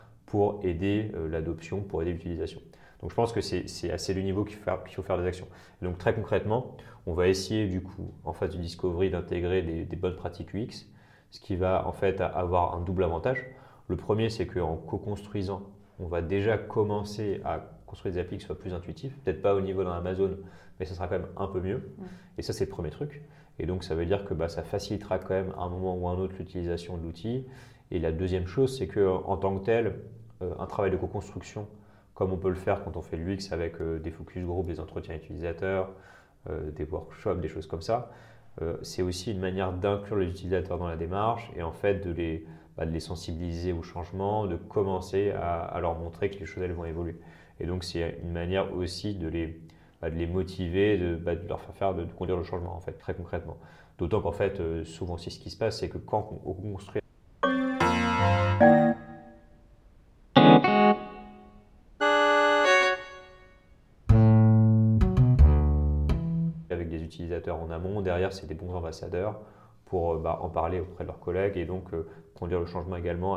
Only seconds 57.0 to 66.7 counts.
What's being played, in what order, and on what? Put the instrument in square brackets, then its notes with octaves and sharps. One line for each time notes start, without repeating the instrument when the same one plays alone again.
[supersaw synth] C4 A6 [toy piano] C#5 C#6 D6
[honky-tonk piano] F2 [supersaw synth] A#3
[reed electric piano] G2 [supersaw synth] C5 F5 A#5
[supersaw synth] D#3 A#6 [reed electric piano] A#3 E4 G#6 [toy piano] D5 F#5 G5
[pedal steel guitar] D3 E3 G#3 B3 C#4
G#3 F#4
[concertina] D4 G#4 F#6
[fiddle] F#4 C#5
[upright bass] A2
F#3
B2
D2
E3